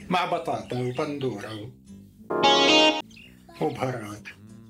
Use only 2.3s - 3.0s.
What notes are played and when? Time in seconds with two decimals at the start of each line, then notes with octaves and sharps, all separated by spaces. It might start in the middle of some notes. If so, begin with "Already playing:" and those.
Already playing: F#2 D#3 A#3 F4 G#4
2.44 C#4
2.68 D#4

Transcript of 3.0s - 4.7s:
وبهارات